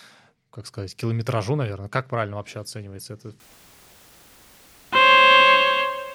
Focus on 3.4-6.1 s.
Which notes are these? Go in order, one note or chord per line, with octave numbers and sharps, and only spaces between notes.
C5 C#5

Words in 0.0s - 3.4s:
как сказать, километражу, наверное. Как правильно вообще оценивается это?